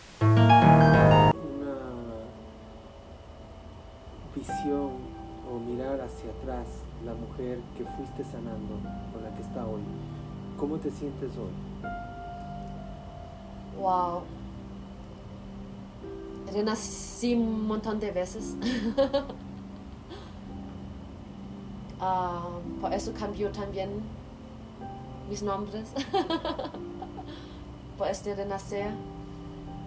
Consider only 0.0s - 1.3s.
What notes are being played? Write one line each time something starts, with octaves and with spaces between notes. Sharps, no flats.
A2
A#3
G#5
D#1
G6
G#1
A#5